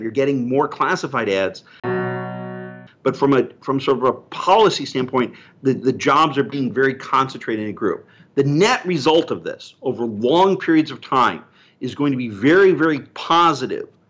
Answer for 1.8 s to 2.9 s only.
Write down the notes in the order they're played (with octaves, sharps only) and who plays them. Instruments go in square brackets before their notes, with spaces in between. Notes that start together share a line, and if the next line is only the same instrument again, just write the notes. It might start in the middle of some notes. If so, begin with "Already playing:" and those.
[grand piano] B2 F#3